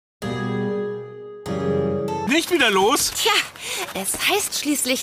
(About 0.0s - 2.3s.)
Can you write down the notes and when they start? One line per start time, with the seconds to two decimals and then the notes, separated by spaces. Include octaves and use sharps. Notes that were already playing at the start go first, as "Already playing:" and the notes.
0.22 B2 G3 A#3 G#4
1.46 F#2 C#3 E3 G3 G#4
2.08 A4